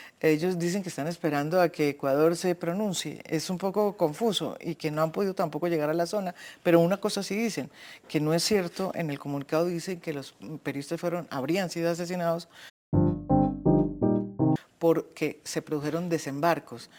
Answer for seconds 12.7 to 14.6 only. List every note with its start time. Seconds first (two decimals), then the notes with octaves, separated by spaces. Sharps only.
12.93 G1 G2 F3
13.29 G1 G2 G3 C4
13.65 G1 G2 F3 D#4 G4
14.01 A#2 G3 D#4 G4
14.39 C3 D#3